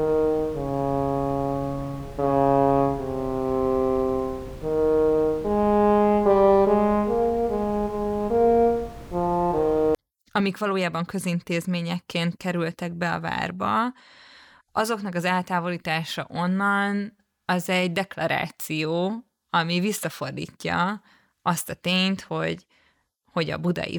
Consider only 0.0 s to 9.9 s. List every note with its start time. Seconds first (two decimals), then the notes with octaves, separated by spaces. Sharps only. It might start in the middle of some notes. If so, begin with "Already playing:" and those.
Already playing: D#3
0.56 C#3
2.19 C#3
3.00 C3
4.63 D#3
5.45 G#3
6.26 G3
6.67 G#3
7.09 A#3
7.49 G#3
7.89 G#3
8.30 A#3
9.12 F3
9.53 D#3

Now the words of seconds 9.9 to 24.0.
amik valójában közintézményekként kerültek be a várba, azoknak az eltávolítása onnan az egy deklaráció, ami visszafordítja azt a tényt, hogy, hogy a budai